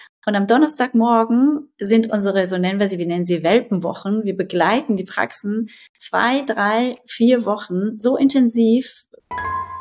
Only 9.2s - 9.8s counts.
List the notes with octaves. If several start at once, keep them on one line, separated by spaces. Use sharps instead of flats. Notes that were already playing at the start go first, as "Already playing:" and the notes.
B5
G#6
C6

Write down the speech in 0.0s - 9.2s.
Und am Donnerstagmorgen sind unsere, so nennen wir sie, wir nennen sie Welpenwochen. Wir begleiten die Praxen zwei, drei, vier Wochen so intensiv,